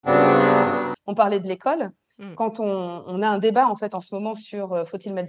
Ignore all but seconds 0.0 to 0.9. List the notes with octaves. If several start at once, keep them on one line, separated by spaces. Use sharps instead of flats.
G2 C#3 F#3 B3 C4 D4